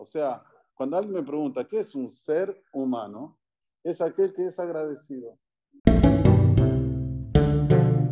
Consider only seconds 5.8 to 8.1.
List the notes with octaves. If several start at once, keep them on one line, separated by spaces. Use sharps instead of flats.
D1 A#1 F2 A3
C#2 G#2 E3 C#4
G2 B2 D#3 G3
C#2 A2 C3
C#2 D3
B2 D3 F3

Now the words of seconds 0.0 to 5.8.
sea, cuando alguien me pregunta qué es un ser humano, es aquel que es agradecido.